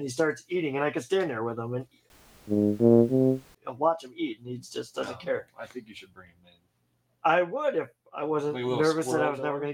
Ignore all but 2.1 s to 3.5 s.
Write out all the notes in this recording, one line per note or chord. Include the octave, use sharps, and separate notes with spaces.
G#2
A#2
C3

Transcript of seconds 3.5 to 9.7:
watch him eat, and he just doesn't oh, care. I think you should bring him in. I would if I wasn't Like a little nervous that I was never going to